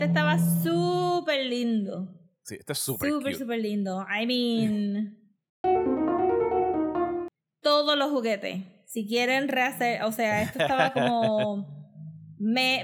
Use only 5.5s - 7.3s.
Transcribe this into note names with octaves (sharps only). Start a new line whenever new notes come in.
F#4
A4
C4
D#4
F4
F#4
A#4
A4
F#4
F#4
D#4
F4